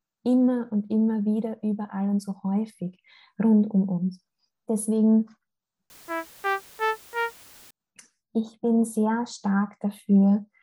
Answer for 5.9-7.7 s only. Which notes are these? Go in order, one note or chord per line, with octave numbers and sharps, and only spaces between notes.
E4
G4
A4
A#4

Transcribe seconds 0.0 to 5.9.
immer und immer wieder überall und so häufig rund um uns. Deswegen,